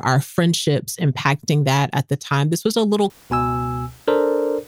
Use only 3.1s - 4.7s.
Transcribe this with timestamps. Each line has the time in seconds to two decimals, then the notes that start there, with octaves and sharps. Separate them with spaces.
3.30 C#2 B2 G#5 E6
4.08 D4 A4 A#4 C5 D5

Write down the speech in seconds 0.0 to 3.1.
our friendships impacting that at the time? This was a little